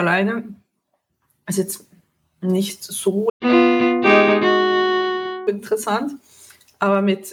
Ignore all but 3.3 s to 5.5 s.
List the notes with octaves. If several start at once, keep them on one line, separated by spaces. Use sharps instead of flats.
B3 F4
G#3 D#4 G4
F#4